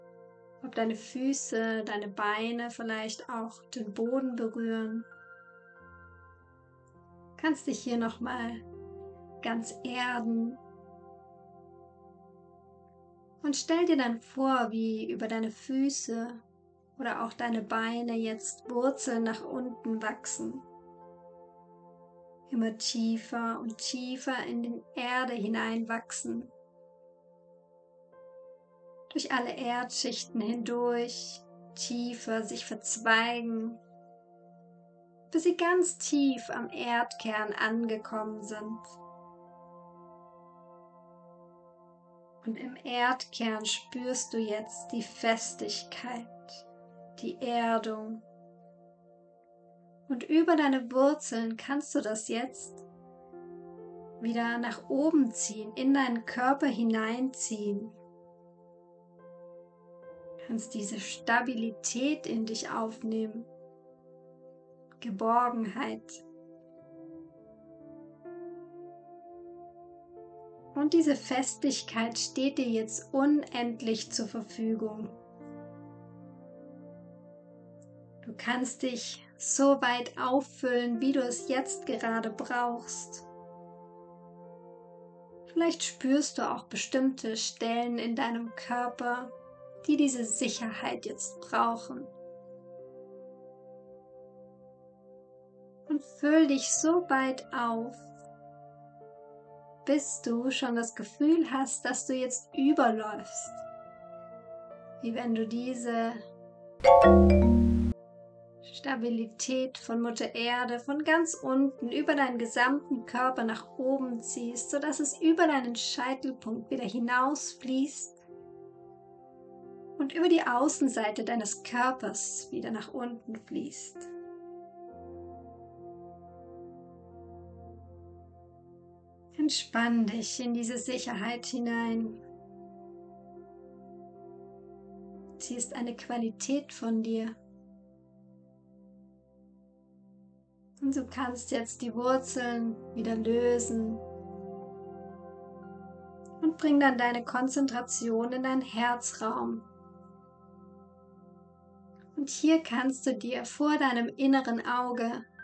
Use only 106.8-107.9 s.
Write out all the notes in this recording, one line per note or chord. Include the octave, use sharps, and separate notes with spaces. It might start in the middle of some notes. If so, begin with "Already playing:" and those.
C5 C#5 F5 G5 A5 C#6
D#2 G3 F4 B4 E5 C#6
D5
A#3